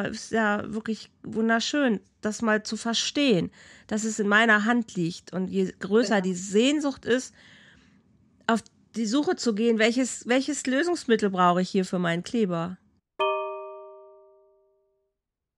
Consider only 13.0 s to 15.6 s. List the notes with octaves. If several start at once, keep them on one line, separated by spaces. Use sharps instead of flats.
G4 D#5 A#5 D6 D#7 G7